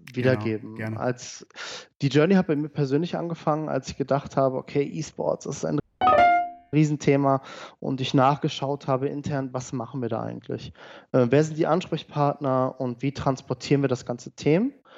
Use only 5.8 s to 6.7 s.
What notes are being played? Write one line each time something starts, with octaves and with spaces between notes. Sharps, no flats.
F#5
D#6
D5
F5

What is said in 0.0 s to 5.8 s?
wiedergeben. Genau. Als die Journey hat bei mir persönlich angefangen, als ich gedacht habe, okay, E-Sports ist ein